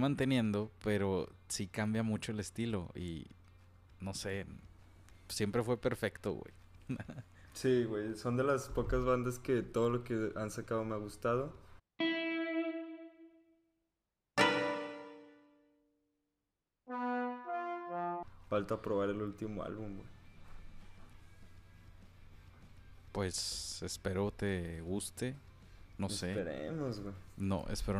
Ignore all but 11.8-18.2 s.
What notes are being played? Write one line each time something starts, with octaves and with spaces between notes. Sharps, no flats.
E4
D4 A#4 B4
B3
F4
F3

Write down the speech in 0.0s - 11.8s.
manteniendo, pero sí cambia mucho el estilo y no sé, siempre fue perfecto, güey. Sí, güey. Son de las pocas bandas que todo lo que han sacado me ha gustado.